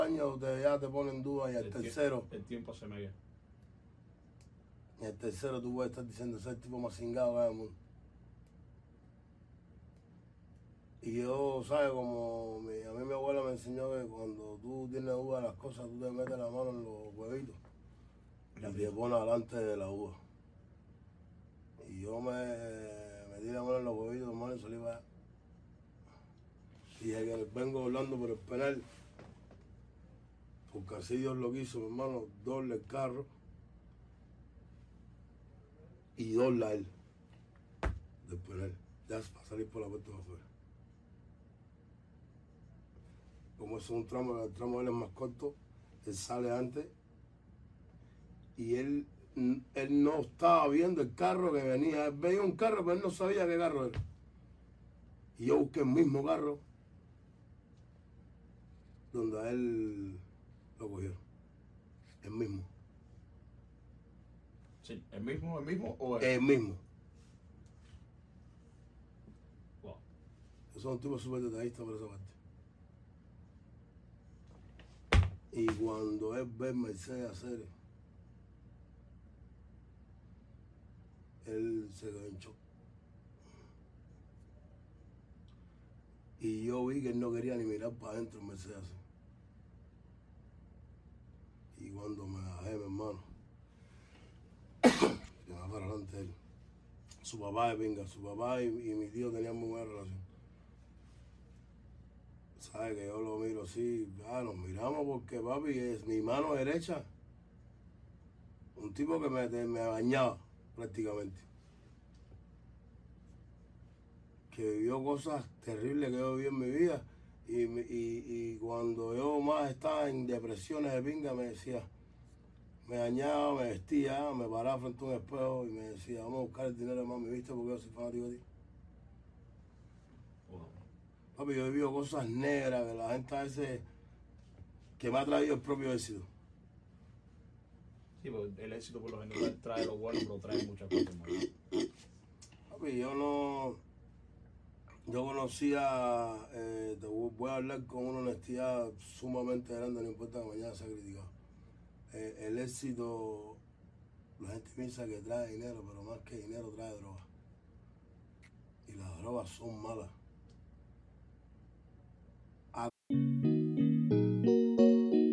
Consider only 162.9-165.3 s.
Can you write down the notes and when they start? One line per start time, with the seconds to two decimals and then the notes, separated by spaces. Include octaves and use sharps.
163.10 C#3 A#3 C#4
163.43 D#3 A#3 D#4 F#4
163.77 D#3 A#3 C#4
164.11 A#2 F#3 D#4 G#4
164.44 A#3 F#4 A#4
164.78 A#3 F#4 A#4 C#5
165.12 A#3 D#4 F#4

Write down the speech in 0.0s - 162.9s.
años te- ya te ponen duda y al El tercero, El tiempo se me y el tercero tú puedes estar diciendo ese tipo más cingado que hay en el mundo. Y yo, ¿sabes? Como mi- a mí mi abuela me enseñó que cuando tú tienes duda de las cosas, tú te metes la mano en los huevitos y te pones delante de la uva. Y yo me metí la mano en los huevitos, hermano, y salí para allá. Y que vengo hablando por el penal, porque así Dios lo quiso, mi hermano, doble el carro y dobla él del penal, ya para salir por la puerta de afuera. Como es un tramo, el tramo de él es más corto, él sale antes y él, él no estaba viendo el carro que venía. Él veía un carro, pero él no sabía qué carro era. Y yo busqué el mismo carro donde a él lo cogieron. El mismo. Sí, ¿el mismo, el mismo o el...? El mismo. Wow. Yo soy un tipo súper detallista por esa parte. Y cuando él ve Mercedes hacer, él se quedó en shock. Y yo vi que él no quería ni mirar para adentro en Mercedes. Y cuando me bajé, mi hermano, va para adelante. Su papá pinga, su papá y, mi tío tenían muy buena relación. Sabe que yo lo miro así, ah, nos miramos porque papi es mi mano derecha. Un tipo que me, me bañaba prácticamente. Que vivió cosas terribles que yo viví en mi vida. Y, y, y cuando yo más estaba en depresiones de pinga, me decía, me bañaba, me vestía, me paraba frente a un espejo y me decía, vamos a buscar el dinero de mami, ¿viste? Porque yo soy fanático de ti. Wow. Papi, yo he vivido cosas negras que la gente a veces que me ha traído el propio éxito. Sí, porque el éxito por lo general trae lo bueno, pero trae muchas cosas malas. Papi, yo no. Yo conocía, eh, te voy a hablar con una honestidad sumamente grande, no importa que mañana sea criticado. Eh, el éxito, la gente piensa que trae dinero, pero más que dinero trae droga. Y las drogas son malas. A